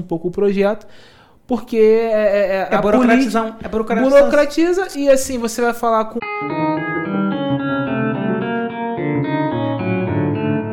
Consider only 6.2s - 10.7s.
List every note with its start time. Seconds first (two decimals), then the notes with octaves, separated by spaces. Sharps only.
6.22 G#4
6.41 D3
6.50 E3 D#4
6.59 D#3
6.77 E3 G#4
6.95 E3
7.05 G3
7.13 D#3
7.32 D3 C#4
7.50 C#3
7.60 C#4
7.69 C3
7.87 C3 A3
8.01 D3
8.15 G3 A3
8.28 F#3
8.42 A#3
8.70 A#3
8.97 D3 F3
9.15 C#3
9.24 D#4
9.52 A#2 C#4
9.79 A2 F#3
10.07 G#2 D3
10.35 A3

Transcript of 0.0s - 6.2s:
pouco o projeto, porque é, é, É a política- burocratizar. É burocratiza e assim você vai falar com